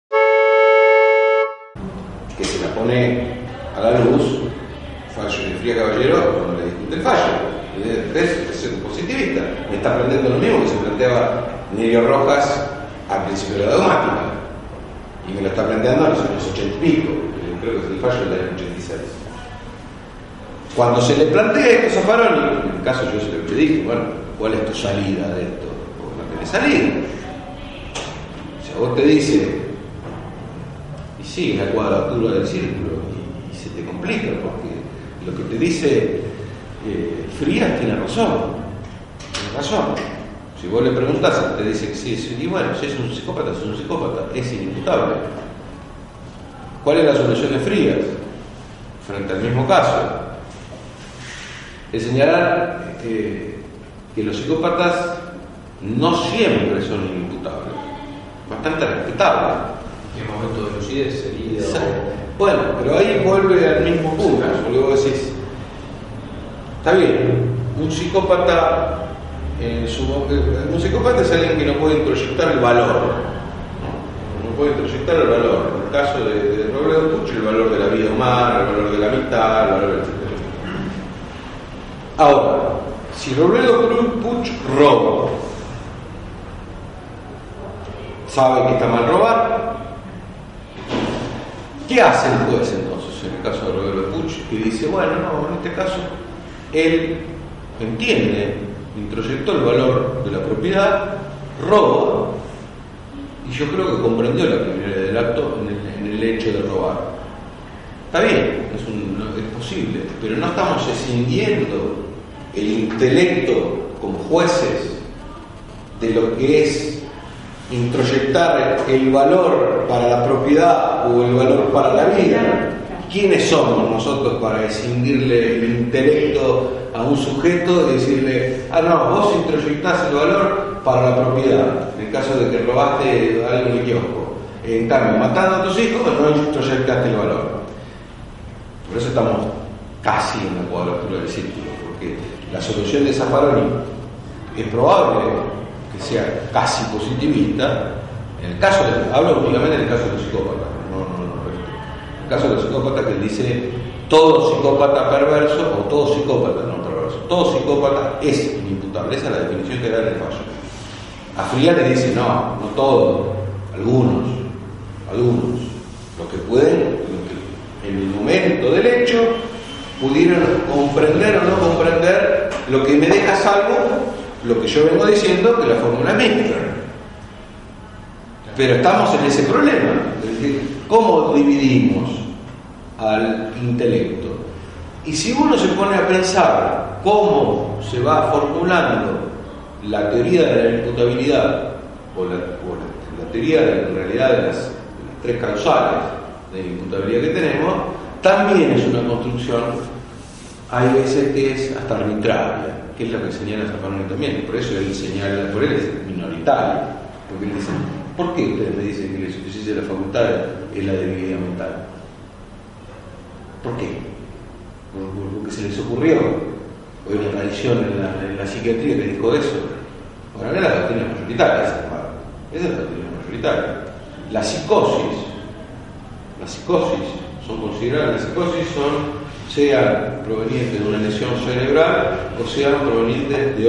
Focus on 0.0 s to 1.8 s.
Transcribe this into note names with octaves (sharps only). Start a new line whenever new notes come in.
A4 C#5